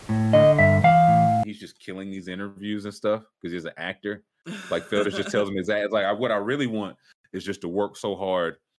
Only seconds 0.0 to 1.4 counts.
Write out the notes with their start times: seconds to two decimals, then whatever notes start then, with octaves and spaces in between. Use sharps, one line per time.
0.09 A2
0.33 D3 D#5
0.59 G2 E5
0.84 E3 F5
1.08 A2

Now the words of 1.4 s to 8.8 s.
He's just killing these interviews and stuff because he's an actor. Like Fielder just tells him his ass. Like what I really want is just to work so hard